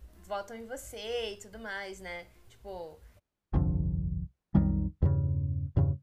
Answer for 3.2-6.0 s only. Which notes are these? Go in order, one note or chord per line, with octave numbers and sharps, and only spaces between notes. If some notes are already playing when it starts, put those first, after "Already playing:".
G1 C2 F2 D3
B1 F2 D#3 G3
E2 G2 C#3
E2 G2 C#3